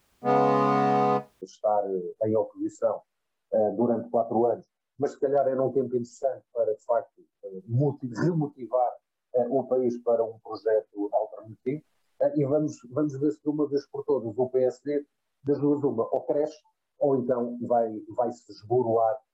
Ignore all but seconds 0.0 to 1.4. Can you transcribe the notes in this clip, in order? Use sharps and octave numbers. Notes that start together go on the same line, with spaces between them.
C#3 G#3 B3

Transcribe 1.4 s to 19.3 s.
estar em oposição uh, durante quatro anos, mas se calhar era um tempo interessante para, de facto, uh, remotivar uh, o país para um projeto alternativo. e vamos, vamos ver se de uma vez por todas o PSD, das duas uma, ou cresce, ou então vai, vai se esboroar